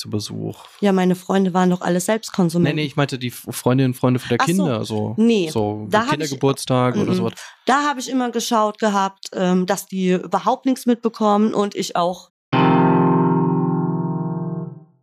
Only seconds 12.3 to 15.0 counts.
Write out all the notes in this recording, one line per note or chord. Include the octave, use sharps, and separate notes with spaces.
C3 D#3 F3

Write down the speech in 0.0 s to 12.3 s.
zu Besuch? Ja, meine Freunde waren doch alle Selbstkonsumenten. Nee, nee, ich meinte die Freundinnen und Freunde der Ach Kinder. So, nee, so da Kindergeburtstag ich, oder sowas. Da habe ich immer geschaut gehabt, ähm, dass die überhaupt nichts mitbekommen und ich auch